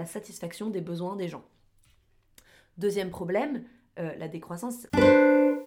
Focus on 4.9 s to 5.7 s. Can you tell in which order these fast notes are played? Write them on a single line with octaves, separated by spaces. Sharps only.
D4 B4 C5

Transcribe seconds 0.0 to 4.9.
satisfaction des besoins des gens. Deuxième problème, euh, la décroissance,